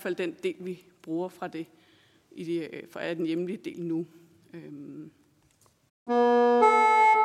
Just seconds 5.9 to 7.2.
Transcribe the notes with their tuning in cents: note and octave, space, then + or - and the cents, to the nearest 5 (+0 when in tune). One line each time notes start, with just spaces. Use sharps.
B3 -45
A4 -20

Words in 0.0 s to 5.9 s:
fald den del, vi bruger fra det, i det øh, fra den hjemlige del nu. Øh,